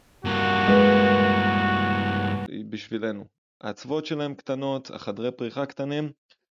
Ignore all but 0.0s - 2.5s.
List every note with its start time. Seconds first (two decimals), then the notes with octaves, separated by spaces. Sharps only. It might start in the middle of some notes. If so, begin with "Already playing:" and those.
0.25 G2 A#3 F#4
0.68 G#3 B4